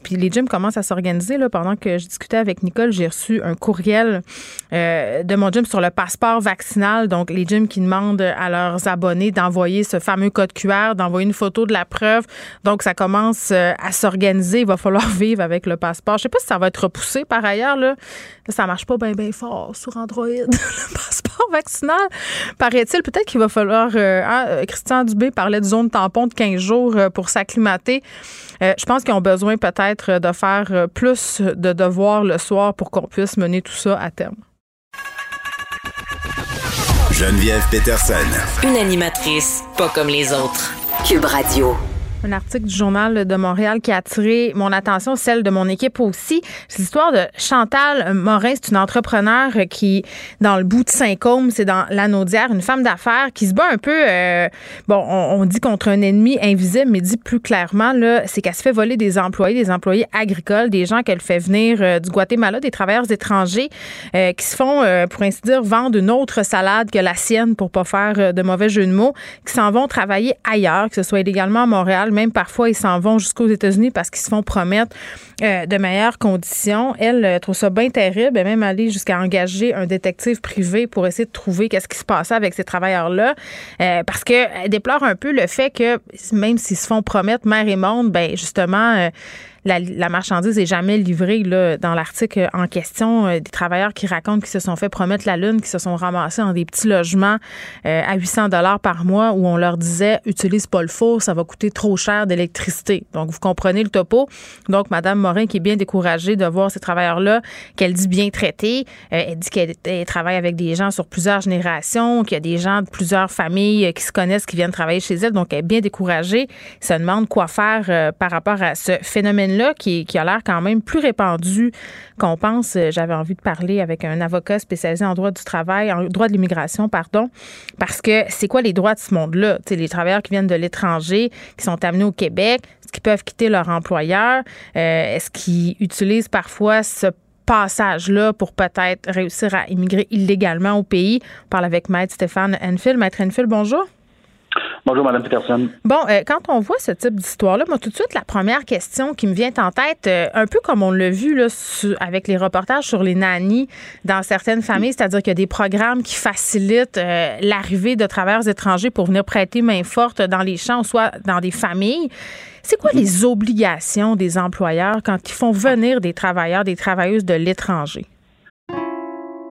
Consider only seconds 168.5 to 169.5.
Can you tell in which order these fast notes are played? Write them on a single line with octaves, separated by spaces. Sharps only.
F4 C#4 E4